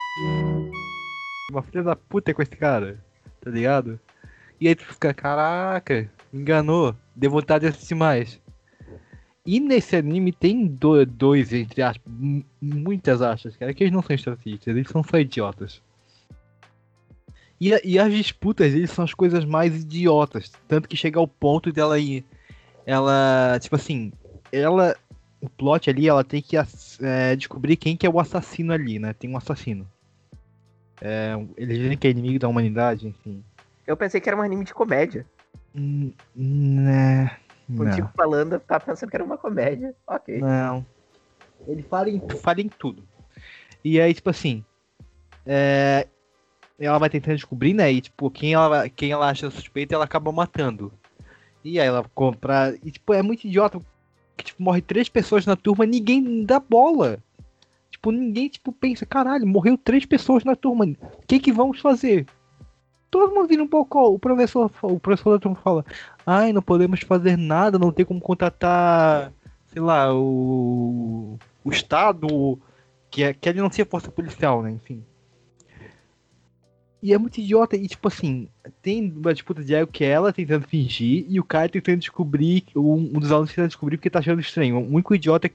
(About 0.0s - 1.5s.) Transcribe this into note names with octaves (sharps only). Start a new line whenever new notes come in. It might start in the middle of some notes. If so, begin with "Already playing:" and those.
Already playing: B5
D#2 D#3 F#3
C#6